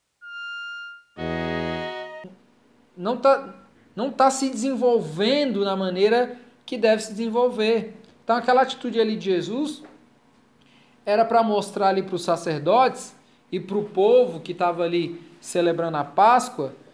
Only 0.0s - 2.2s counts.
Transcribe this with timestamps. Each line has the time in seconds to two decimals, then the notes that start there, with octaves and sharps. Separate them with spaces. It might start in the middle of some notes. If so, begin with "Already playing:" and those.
0.24 F6
1.19 E2 F#4 G#4 D#5 A#5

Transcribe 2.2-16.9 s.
não está não tá se desenvolvendo na maneira que deve se desenvolver. Então, aquela atitude ali de Jesus era para mostrar ali para os sacerdotes e para o povo que estava ali celebrando a Páscoa